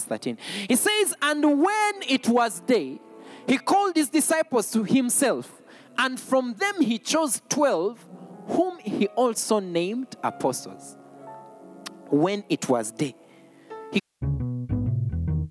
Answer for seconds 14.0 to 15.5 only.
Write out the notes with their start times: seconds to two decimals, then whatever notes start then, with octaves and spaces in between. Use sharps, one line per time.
14.22 D2 C#3
14.40 B2
14.69 A#1 G#2 C3 B3
14.86 A2 C3
15.09 E1 E2
15.28 E1 E2 D#3